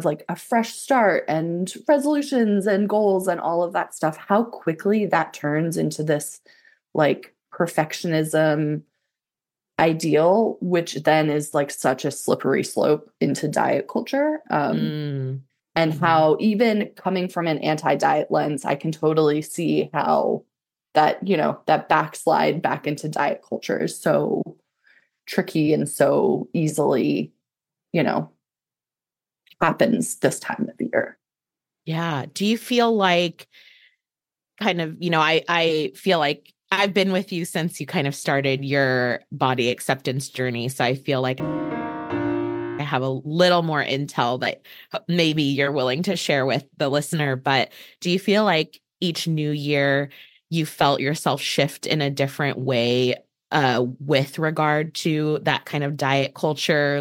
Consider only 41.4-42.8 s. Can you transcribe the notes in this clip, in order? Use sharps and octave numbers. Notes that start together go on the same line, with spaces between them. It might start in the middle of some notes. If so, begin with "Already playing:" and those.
Already playing: D#3 A#3 C4 D4 F4
A#3
A#2 D4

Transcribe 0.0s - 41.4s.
of like a fresh start and resolutions and goals and all of that stuff, how quickly that turns into this like perfectionism ideal, which then is like such a slippery slope into diet culture. Um, mm. And mm-hmm. how, even coming from an anti diet lens, I can totally see how that you know that backslide back into diet culture is so tricky and so easily you know happens this time of the year yeah do you feel like kind of you know i i feel like I've been with you since you kind of started your body acceptance journey. So I feel like